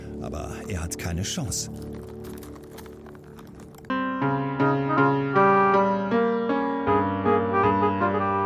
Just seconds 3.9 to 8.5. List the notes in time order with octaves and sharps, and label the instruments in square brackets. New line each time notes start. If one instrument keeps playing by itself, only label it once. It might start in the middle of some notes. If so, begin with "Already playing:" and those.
Already playing: [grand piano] G3 C4
C#3
[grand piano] C#3 [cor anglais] D#4
[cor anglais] D#4
[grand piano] C#3 [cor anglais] F4
[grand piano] G3 [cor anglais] G4
[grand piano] G3
A#3
C#4
[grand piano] G2 [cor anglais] G#4
[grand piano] A#3 [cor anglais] G#4
[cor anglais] G4
[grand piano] G2 [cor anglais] G#4
[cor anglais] G#4
[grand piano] G3 [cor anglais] F4
[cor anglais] G#4
G4